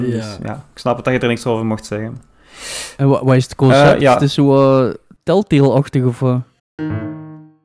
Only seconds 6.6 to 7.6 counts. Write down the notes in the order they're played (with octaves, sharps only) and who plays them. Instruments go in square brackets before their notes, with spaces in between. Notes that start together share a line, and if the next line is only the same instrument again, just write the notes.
[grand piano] D#3
A2
D#3